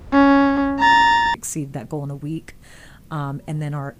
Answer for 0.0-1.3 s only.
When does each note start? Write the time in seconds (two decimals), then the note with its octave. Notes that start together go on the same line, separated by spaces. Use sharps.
0.13 C#4
0.79 A#5 A6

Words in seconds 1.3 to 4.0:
exceeded that goal in a week. Um, and then our